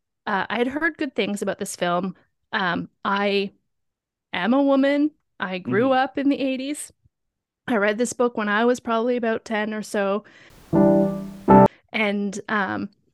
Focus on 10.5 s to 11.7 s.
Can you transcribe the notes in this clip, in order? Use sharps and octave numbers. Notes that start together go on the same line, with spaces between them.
E3 G3 D4
C3 G3 D4 A4